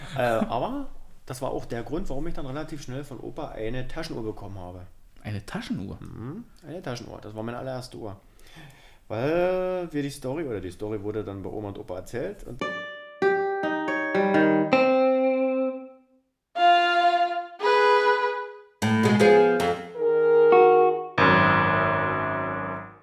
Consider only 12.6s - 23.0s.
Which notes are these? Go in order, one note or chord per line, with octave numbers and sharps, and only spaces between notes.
D5
G4
D#4
C#5
G3
D#3
C4
F4 F5
G#4 B4
A2
B2 G#3
F3 B3 G#4
F2
D#3 G#4 A#4
F#4
G#1 F#2